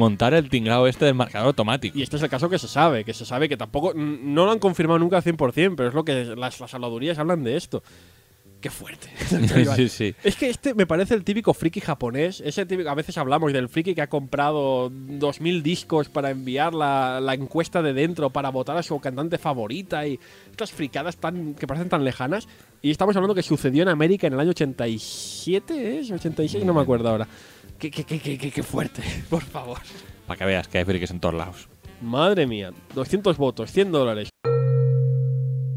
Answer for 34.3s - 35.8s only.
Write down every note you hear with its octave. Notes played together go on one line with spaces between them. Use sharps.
C3 A#4